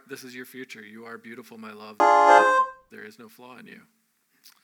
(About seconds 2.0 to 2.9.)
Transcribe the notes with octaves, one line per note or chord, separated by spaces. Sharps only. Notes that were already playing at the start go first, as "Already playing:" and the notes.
Already playing: D4 F4 G#4
C5